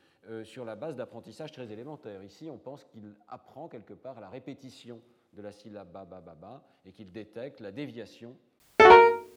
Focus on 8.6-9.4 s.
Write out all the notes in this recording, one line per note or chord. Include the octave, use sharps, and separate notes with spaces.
A4
F#4
A#4